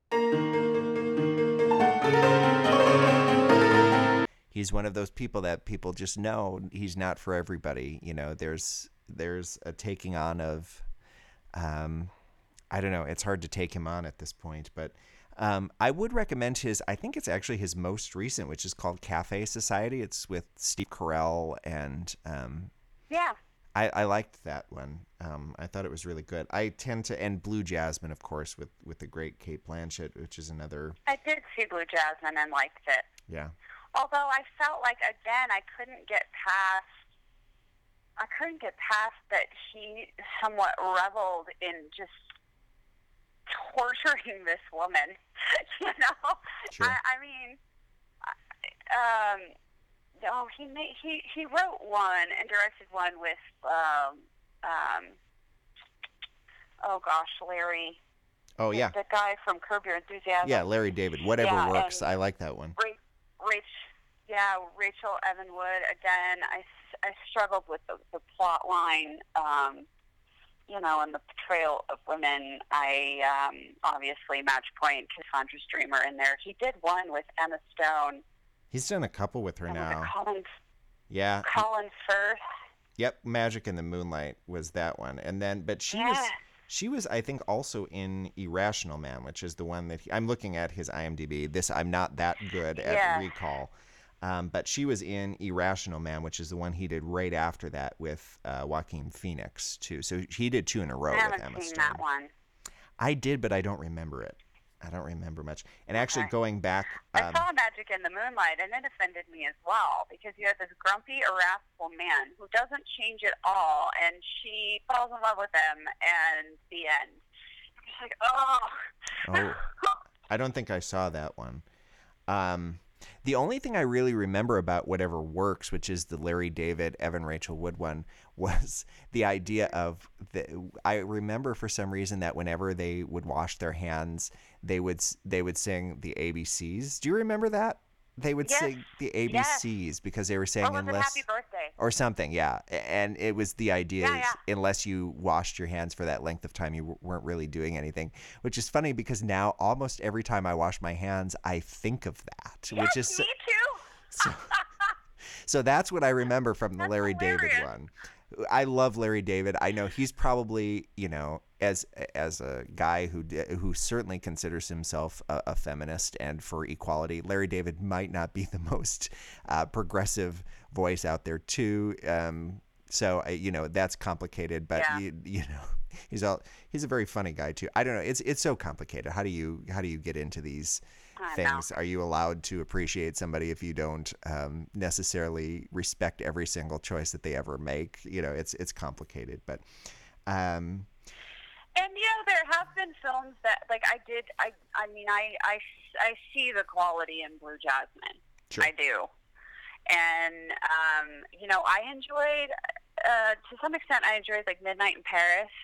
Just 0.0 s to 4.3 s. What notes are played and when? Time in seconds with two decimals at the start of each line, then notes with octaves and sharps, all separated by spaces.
0.12 A#3 A#5
0.32 D#3
0.53 A#3
0.74 A#3
0.96 A#3
1.17 D#3
1.38 A#3
1.59 A#3
1.71 A5
1.80 A3 F#5
2.02 C#3 A4
2.13 A#4
2.22 C#3 C5
2.43 C4
2.64 C4 D#5
2.72 C#5
2.80 C5
2.86 C#3 C#5
3.02 C#5
3.07 C4 C5
3.28 C4
3.49 A2 A#4
3.61 A4
3.71 A2 A#4
3.92 C4